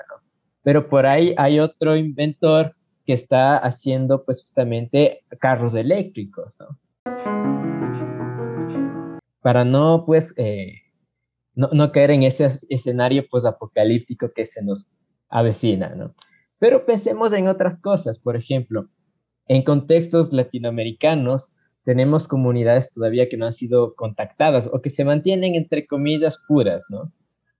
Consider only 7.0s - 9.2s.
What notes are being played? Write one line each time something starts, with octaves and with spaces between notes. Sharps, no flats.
B3
G#3
C#3
E3
B2
D#4
B2
A#3
E3
C#4
E3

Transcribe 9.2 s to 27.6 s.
Para no, pues, eh, no, no caer en ese escenario, pues, apocalíptico que se nos avecina, ¿no? Pero pensemos en otras cosas, por ejemplo, en contextos latinoamericanos tenemos comunidades todavía que no han sido contactadas o que se mantienen entre comillas puras, ¿no?